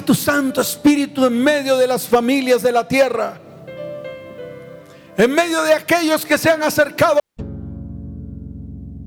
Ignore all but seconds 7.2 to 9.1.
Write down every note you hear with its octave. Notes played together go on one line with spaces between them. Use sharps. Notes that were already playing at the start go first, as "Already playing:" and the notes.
C2 F2 A2 C#3